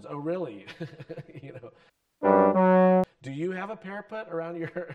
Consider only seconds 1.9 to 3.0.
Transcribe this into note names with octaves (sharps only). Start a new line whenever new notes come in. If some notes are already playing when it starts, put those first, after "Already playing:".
F#2 G3 D4 B4
F#3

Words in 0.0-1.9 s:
Oh, really? you know,